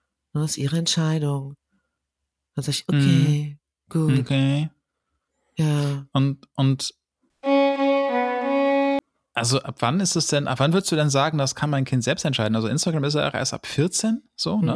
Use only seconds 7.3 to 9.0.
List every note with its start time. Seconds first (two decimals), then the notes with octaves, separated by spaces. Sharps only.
7.45 C#4
7.78 C#4
8.11 B3
8.43 C#4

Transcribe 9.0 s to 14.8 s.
also ab wann ist es denn, ab wann würdest du denn sagen, das kann mein Kind selbst entscheiden? Also Instagram ist ja erst ab 14, so, ne?